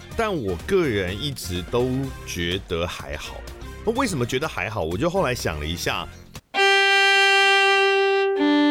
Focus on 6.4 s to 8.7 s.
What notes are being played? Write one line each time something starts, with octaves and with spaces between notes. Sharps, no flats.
G4
D4